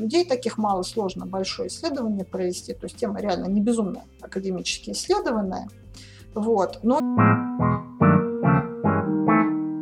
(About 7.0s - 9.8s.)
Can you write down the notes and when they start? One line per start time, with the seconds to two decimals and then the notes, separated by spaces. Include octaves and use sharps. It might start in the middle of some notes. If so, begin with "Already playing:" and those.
Already playing: B3
7.17 A2 F3 G#3 C4
7.59 E2 B2 G#3
8.00 G2 D#3 F#3 A3 A#3 D4
8.43 D#2 C#3 F3 A3 C4
8.84 G2 E3 G3 G#3 C#4
9.05 D#3
9.26 D#3 E3 A3 C4